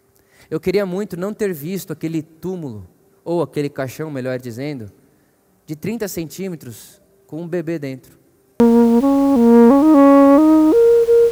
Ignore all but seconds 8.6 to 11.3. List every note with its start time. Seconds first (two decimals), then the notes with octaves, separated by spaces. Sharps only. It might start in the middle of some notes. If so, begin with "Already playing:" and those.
Already playing: A#3
9.01 C#4
9.36 A#3
9.70 C#4
9.82 D#4
9.94 C#4
10.38 D#4
10.72 A#4
11.07 A#4